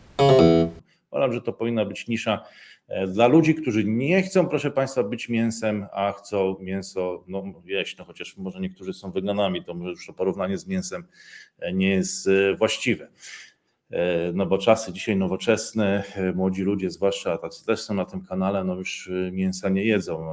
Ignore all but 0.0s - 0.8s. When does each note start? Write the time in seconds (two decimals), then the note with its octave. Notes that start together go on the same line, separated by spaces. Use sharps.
0.19 C#3
0.29 C3
0.39 E2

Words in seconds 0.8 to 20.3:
uważam, że to powinna być nisza dla ludzi, którzy nie chcą, proszę Państwa, być mięsem, a chcą mięso no, jeść, no chociaż może niektórzy są weganami, to może już to porównanie z mięsem e, nie jest e, właściwe. No bo czasy dzisiaj nowoczesne, młodzi ludzie, zwłaszcza tacy też są na tym kanale, no już mięsa nie jedzą.